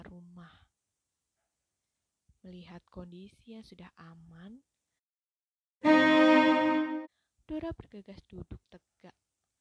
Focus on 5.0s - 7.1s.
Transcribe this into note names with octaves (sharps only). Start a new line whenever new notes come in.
C4 D#4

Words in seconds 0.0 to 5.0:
rumah. Melihat kondisi yang sudah aman,